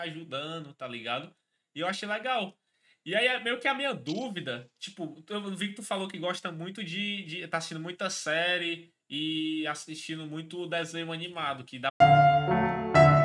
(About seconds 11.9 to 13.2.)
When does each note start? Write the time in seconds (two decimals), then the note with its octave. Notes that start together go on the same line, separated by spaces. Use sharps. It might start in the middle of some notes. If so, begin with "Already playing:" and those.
12.00 D3 F5
12.47 F#3 A3
12.94 D3 E5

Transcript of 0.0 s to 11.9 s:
ajudando, tá ligado? E eu achei legal. E aí, é meio que a minha dúvida, tipo, eu vi que tu falou que gosta muito de, de tá assistindo muita série e assistindo muito desenho animado, que dá